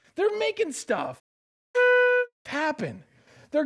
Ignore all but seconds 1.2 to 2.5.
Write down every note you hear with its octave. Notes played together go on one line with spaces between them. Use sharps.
B4